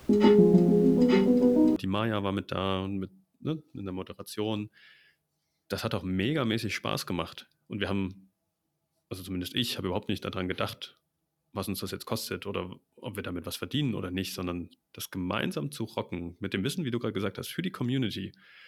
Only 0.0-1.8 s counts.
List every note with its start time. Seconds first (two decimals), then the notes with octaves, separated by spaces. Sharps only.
0.09 G#3
0.24 G#3
0.38 F3
0.53 F3
0.68 G#3
0.82 C4
0.97 B3
1.12 G3
1.26 B3
1.41 B3
1.56 D#4